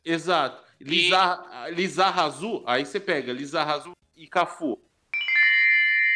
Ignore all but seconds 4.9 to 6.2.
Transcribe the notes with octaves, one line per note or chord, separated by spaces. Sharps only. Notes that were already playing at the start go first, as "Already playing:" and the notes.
D7
F#7
C7
A6
A#6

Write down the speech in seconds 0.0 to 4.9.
exato, Lizar, Lizarrazu, aí você pega Lizarrazu e Cafu.